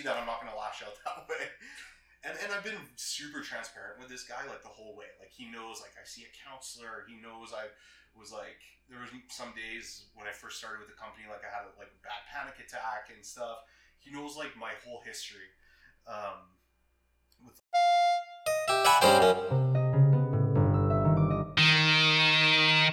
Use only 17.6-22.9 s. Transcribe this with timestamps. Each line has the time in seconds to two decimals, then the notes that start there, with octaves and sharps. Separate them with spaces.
17.74 F5
18.47 D#5
18.68 G4 E5
18.85 D5 E5 F#5 G#5 B5
19.01 G2 G3 C#4 G#4 C5 G5
19.20 F#2 C#4
19.50 C3
19.75 D#5
19.93 C#3
20.13 B3
20.33 A2
20.55 G1
20.74 E6
20.90 E5
21.05 D#3
21.17 D6
21.30 D#5
21.58 D#3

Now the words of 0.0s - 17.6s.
that I'm not gonna lash out that way. And and I've been super transparent with this guy like the whole way. Like he knows like I see a counselor. He knows I was like there was some days when I first started with the company like I had like a bad panic attack and stuff. He knows like my whole history. Um, with